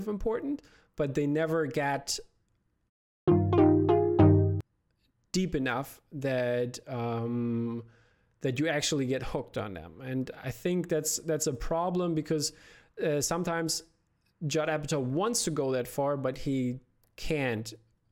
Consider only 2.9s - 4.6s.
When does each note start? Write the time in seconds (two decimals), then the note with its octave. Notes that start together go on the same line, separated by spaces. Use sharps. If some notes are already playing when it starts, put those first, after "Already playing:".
3.27 G2 D#3 F4
3.53 F4
3.58 D#4 G4
3.89 F4 G#4
4.19 G2 D#3 D#4 G4